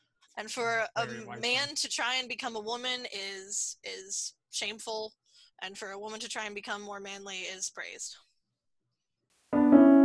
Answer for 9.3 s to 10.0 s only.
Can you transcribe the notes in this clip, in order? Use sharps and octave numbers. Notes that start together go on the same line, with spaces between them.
B3 D4
C#4 E4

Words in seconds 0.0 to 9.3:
and for a Very likely. man to try and become a woman is is shameful and for a woman to try and become more manly is praised